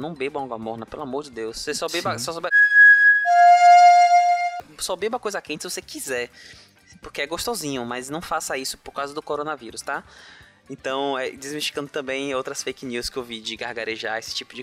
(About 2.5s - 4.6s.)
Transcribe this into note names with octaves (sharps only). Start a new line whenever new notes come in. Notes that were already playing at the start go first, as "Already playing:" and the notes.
G#6
F5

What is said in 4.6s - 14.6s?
só beba coisa quente se você quiser, porque é gostosinho, mas não faça isso por causa do coronavírus, tá? Então, é, desmistificando também outras fake news que eu vi de gargarejar, esse tipo de